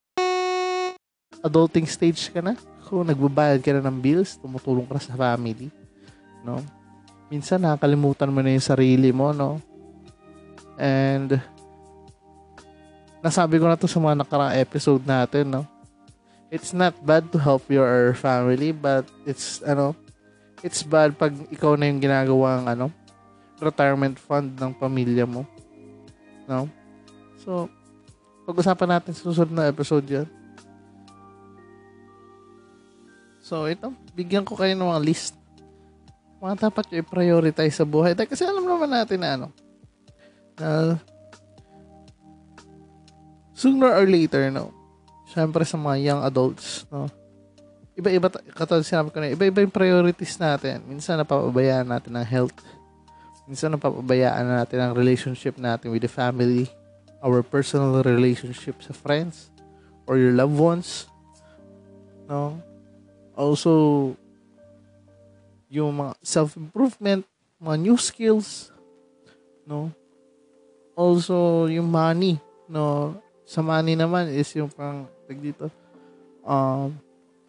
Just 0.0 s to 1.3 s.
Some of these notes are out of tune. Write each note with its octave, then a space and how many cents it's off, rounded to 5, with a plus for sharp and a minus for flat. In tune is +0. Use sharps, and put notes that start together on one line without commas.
F#4 -15